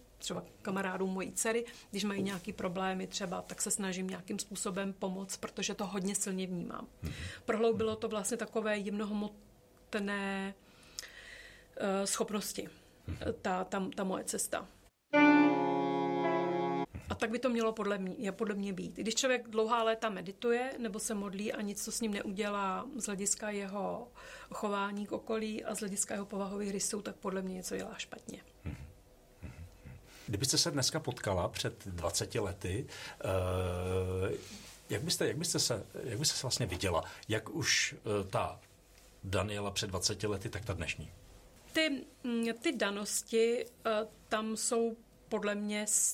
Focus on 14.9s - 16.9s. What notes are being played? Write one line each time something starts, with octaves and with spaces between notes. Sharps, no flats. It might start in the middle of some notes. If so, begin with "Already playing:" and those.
C#3 F3 C#4 D4
E4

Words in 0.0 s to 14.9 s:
třeba kamarádům mojí dcery, když mají nějaký problémy třeba, tak se snažím nějakým způsobem pomoct, protože to hodně silně vnímám. Prohloubilo to vlastně takové jemnohmotné schopnosti, ta, ta, ta moje cesta.